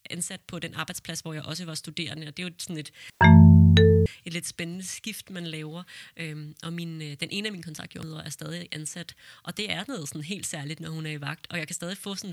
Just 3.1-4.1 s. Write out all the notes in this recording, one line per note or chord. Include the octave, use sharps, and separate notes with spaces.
F#2 E3 A3
A4